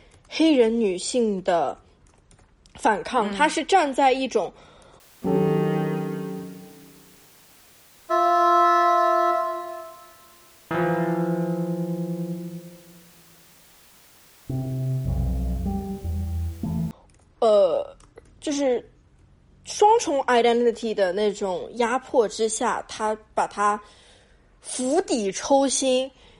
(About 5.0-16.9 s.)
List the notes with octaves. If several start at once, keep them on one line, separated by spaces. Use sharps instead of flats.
D#3 F#3 C#4 D4 G4 A4
F4 E5
E3 F3
C3
B1 F2
G3
E2
E3 A3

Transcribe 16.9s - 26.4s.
呃，就是 双重 identity 的那种压迫之下，他把它 釜底抽薪